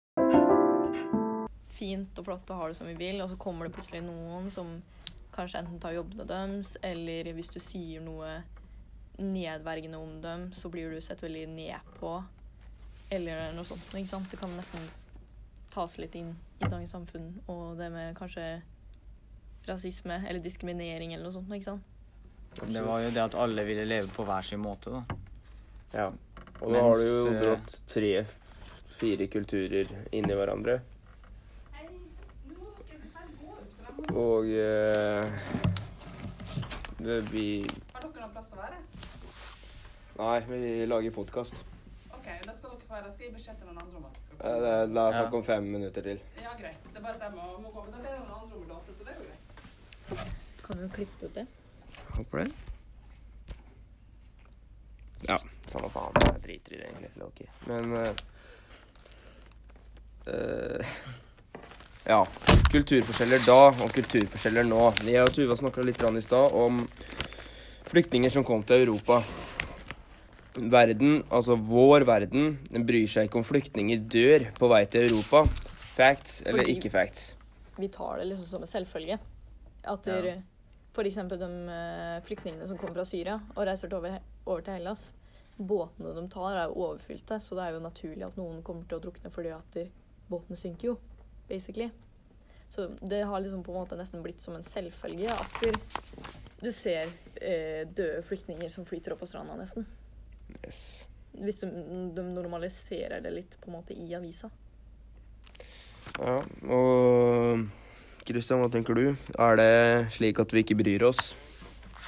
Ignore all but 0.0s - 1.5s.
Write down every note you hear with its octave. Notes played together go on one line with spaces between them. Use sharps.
C4 E4
D4 F4
E4 G4
A3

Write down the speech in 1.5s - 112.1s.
fint og flott og har det som vi vil, og så kommer det plutselig noen som kanskje enten tar jobbene deres, eller hvis du sier noe nedvergende om dem, så blir du sett veldig ned på, eller noe sånt. Ikke sant? Det kan nesten tas litt inn i dagens samfunn, og det med kanskje rasisme eller diskriminering eller noe sånt. ikke sant? Det var jo det at alle ville leve på hver sin måte, da. Ja. Og nå har du jo eh, brått tre-fire kulturer inni hverandre. Og eh, det, vi Har dere noen plass å være? Nei, vi lager podkast. Ok, da skal dere få være. Skal gi beskjed til noen andre om at det skal Eh, komme. det- La oss Ja. om fem minutter til. Ja, greit. Det er bare at jeg må, må gå. Men da ber jeg noen andre om å låse, så det er jo greit. Kan du klippe ut det? Håper det. Ja, samme faen. Jeg driter i det egentlig. Loki. Men uh, uh, Ja. Kulturforskjeller da og kulturforskjeller nå. Jeg og Tuva snakka litt i stad om flyktninger som kom til Europa. Verden, altså vår verden, den bryr seg ikke om flyktninger dør på vei til Europa. Facts eller Fordi- ikke facts. Vi tar det liksom som en selvfølge. At Ja. f.eks. de eh, flyktningene som kommer fra Syria og reiser over, over til Hellas. Båtene de tar, er jo overfylte, så det er jo naturlig at noen kommer til å drukne fordi at båtene synker jo, basically. Så det har liksom på en måte nesten blitt som en selvfølge at du ser eh, døde flyktninger som flyter opp på stranda, nesten. Yes. Hvis de, de normaliserer det litt på en måte i avisa. Ja, og Kristian, hva tenker du? Er det slik at vi ikke bryr oss?